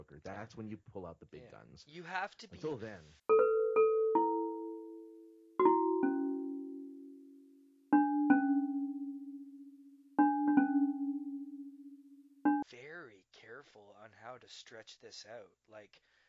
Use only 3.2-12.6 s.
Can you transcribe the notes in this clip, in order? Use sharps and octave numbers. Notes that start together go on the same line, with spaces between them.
A4
B4
A4
E4
F#4
E4
C#4
D4
C#4
D4
D4
C#4
D4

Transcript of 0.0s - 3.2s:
That's when you pull out the big Yeah. guns. You have to be Until then.